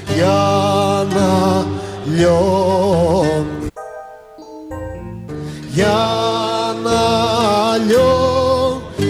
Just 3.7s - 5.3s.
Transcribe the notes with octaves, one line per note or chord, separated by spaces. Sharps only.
A4 B4 D#5 E5 G5
D#4 A4
A1 F2 C5 G5 A#5
A2 F3